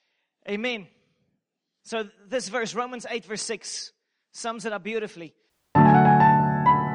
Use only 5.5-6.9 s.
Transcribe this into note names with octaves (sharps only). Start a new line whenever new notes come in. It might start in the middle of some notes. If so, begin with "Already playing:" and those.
D3 F#3 A3 A5
G#5
F#5
G#5
A5
B5